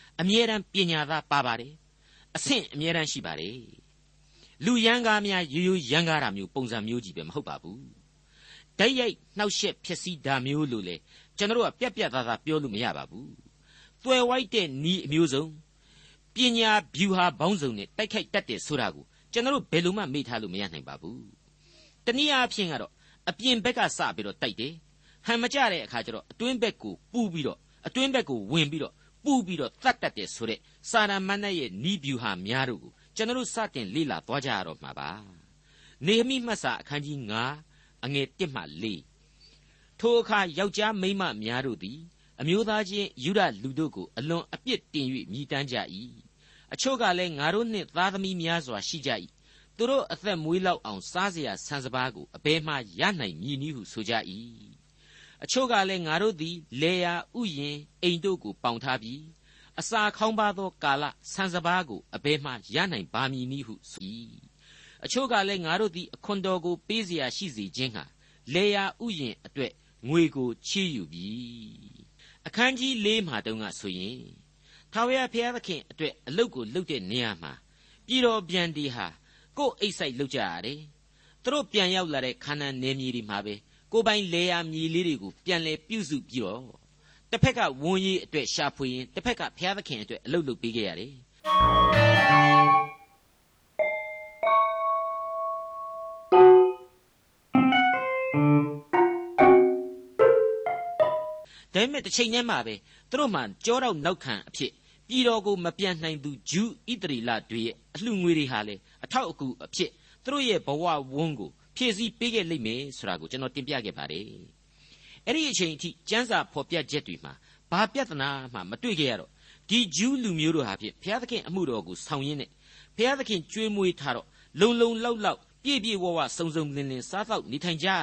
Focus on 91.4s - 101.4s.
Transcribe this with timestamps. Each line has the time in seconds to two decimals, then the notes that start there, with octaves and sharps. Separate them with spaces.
91.46 F#3 D#4 D#5 C#6
91.60 A#1
91.93 A2 D4 D5
92.15 A3 C#4 G5
92.29 D3 C#6
93.79 D#5
94.43 E5 C#6
96.32 F#4 F#5 A5
97.55 C4
97.72 F#5
97.94 C5
98.34 D3
98.93 F4 F#5 A#5
99.38 C4 C#4 F#4 D#5 F#5 G5
100.19 A4 A#4 C5
100.66 F5
101.00 D#5 B5